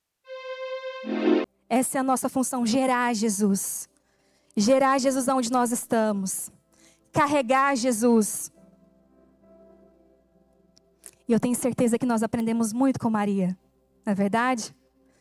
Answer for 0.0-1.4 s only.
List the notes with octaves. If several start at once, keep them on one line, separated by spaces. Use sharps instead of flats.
C5
A3 C4 D#4 F4 F#4 C5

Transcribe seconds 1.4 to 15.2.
Essa é a nossa função: gerar Jesus. Gerar Jesus onde nós estamos. Carregar Jesus. E eu tenho certeza que nós aprendemos muito com Maria, não é verdade?